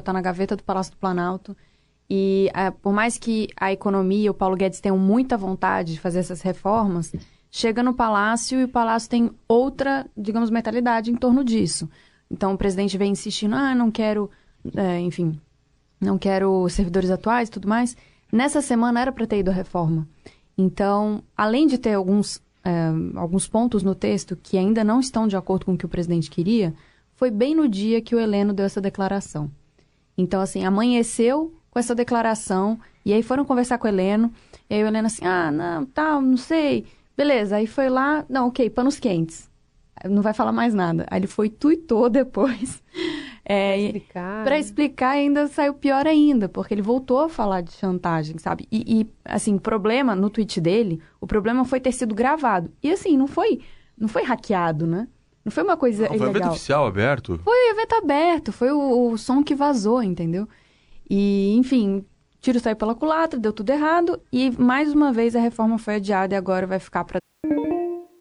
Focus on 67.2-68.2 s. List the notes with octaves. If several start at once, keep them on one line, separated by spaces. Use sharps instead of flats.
D#4
D4
A#4
D#4
F4